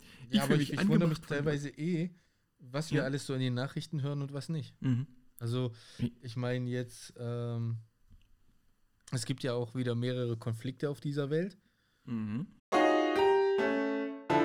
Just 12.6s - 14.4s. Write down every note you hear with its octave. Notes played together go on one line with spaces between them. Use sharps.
D#4 F4 F#4 G#4 C#5 D#5
G4 A#5
A3 C#4
D3 F3 E4 A4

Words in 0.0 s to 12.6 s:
ich, ja, aber ich, ich wundere mich teilweise eh, was wir ja. alles so in den Nachrichten hören und was nicht. Mhm. Also, ich meine jetzt, ähm, es gibt ja auch wieder mehrere Konflikte auf dieser Welt. Mhm.